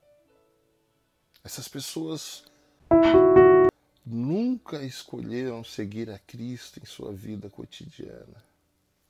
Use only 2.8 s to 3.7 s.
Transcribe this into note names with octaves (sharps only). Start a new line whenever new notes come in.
E4
F#4
F#4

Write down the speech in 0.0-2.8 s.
Essas pessoas